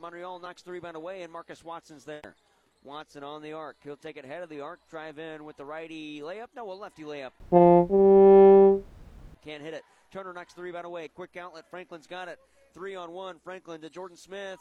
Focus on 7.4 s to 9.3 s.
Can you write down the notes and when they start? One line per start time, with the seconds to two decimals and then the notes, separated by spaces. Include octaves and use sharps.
7.53 F3
7.91 G3